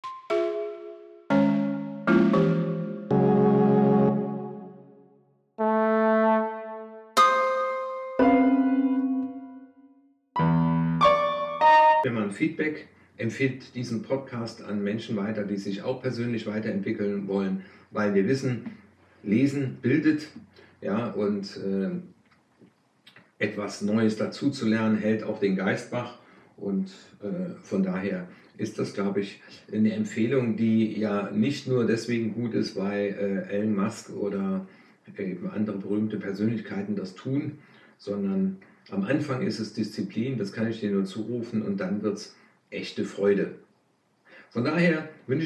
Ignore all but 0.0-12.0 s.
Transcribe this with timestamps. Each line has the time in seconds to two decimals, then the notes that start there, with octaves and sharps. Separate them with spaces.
0.04 C6
0.30 F4 G#4 E5
1.30 D#3 G#3 C#4 C#5 G#5
2.07 F3 G#3 A#3 C#4 E4 F4
2.33 E3 G4 C5
3.11 C#3 F#3 G#3
5.60 A3
7.17 C5 D#6
8.19 C4 C#4 B4 F5
10.36 E2 B5
11.01 D5 C#6 D6
11.61 D#5 A#5